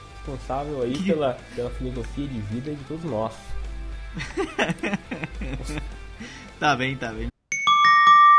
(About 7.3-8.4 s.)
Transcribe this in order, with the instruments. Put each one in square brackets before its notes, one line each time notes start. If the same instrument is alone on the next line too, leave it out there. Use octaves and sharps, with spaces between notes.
[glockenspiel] C#7
D6
A#6
D6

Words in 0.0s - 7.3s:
responsável aí Que- pela, pela filosofia de vida de todos nós. Tá bem, tá bem.